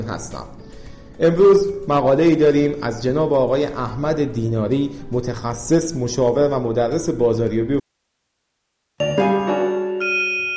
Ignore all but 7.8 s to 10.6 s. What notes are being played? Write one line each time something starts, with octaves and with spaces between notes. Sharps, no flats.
D2 D5 F7
G3 G#4 F5 G#5
C#4 D4 F#4
F6 D#7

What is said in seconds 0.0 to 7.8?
هستم. امروز مقاله ای داریم از جناب آقای احمد دیناری متخصص مشاور و مدرس بازاریابی و